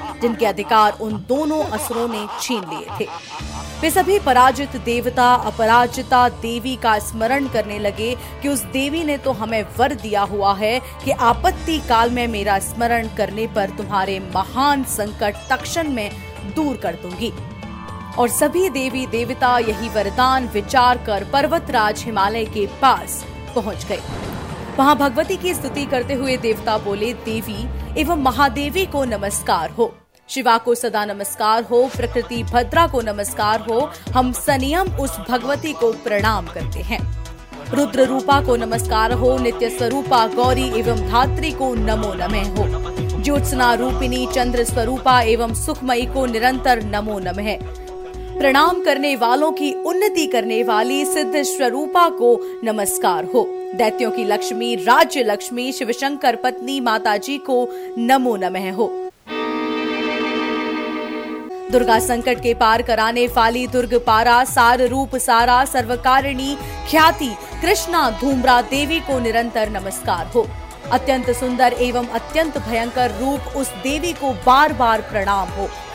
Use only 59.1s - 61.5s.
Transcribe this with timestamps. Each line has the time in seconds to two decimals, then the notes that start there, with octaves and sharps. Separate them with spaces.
59.28 A#3 B3 D#4 G4 A4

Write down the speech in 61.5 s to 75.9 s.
दुर्गा संकट के पार कराने वाली दुर्ग पारा, सार रूप सारा, सर्वकारिणी ख्याति, कृष्णा धूमरा देवी को निरंतर नमस्कार हो। अत्यंत सुंदर एवं अत्यंत भयंकर रूप उस देवी को बार बार प्रणाम हो।